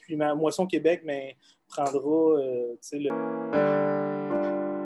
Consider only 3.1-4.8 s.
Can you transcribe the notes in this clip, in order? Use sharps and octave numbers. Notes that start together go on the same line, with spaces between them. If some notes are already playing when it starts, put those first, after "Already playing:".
Already playing: E3 A#3 C#4
D3 G3 D4
D3 G3 D4 F4